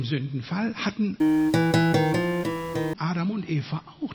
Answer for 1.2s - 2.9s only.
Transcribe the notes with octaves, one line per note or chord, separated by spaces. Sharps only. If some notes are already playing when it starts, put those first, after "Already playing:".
Already playing: D#3
E3
E3
D#3
F3
E3
D#3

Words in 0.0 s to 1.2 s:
Sündenfall hatten